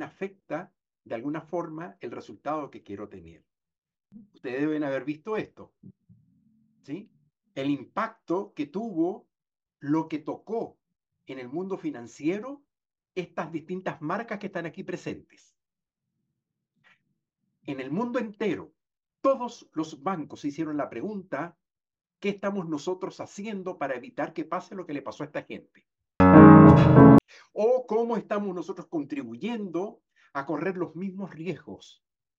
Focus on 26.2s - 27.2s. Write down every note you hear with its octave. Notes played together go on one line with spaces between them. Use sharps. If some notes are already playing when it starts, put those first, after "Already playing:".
Already playing: F#2
D#3 G#3
F1
C#3 E3 A3